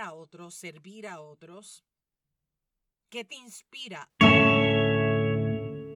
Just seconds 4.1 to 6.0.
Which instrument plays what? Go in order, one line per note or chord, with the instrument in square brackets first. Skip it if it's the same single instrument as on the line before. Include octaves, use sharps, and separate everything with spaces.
[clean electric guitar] D2 A2 A5 [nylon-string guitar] A3 C#4 [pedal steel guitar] C#5 E5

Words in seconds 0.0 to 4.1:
a otros, servir a otros. ¿Qué te inspira